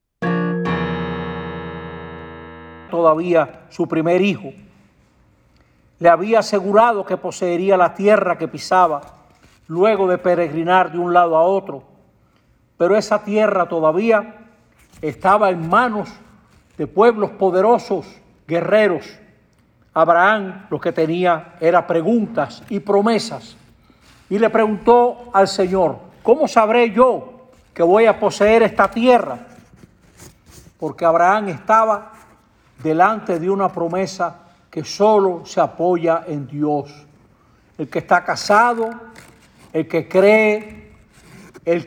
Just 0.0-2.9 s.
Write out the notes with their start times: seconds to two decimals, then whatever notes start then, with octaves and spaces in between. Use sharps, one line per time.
0.22 C#3 F3 A#3 D4 A#4 G#6
0.65 E2 C#3 E3 D7